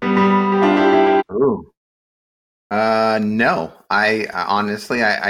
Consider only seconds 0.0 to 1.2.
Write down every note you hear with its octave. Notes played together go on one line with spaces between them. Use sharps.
G3 B3
G3 B3
G4
D4 F4
E4 G4
E4 G4
E4 G4